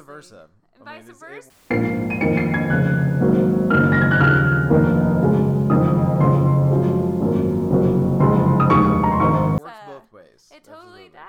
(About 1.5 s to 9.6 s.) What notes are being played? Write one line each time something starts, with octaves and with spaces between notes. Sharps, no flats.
A#1 G#2 F3 A#3 C7
D#7
F2 D#3 A#3 C#7
C7
G#6
F1 F2 C#3 F#6
G#1 G#2 F#3 A#3
F#1 F#2 D#3 F#3 A#3 F6
A#6
G#6
F#6
D#2 C#3 F3 F6
F1 F2 D#3 A#3
F#2 C#3 G#3
F#1 F2 D#3 D#6
F#1 F2 C#3 C6
F#2 F3 G#3
G#1 F#2 F3 A#3
F#1 F2 C3 F#3 A#3
F#1 F2 C3 F3 G#3 C6
D#6
F1 D#2 D#3 G#3 C#6
A#5
C6
G#1 G#2 D#3 C#6